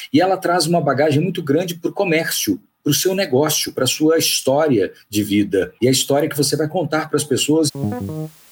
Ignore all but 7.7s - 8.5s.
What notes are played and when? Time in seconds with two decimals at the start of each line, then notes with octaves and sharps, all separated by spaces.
7.75 C#3
7.83 G#2
7.92 B3
8.00 G2
8.09 D#3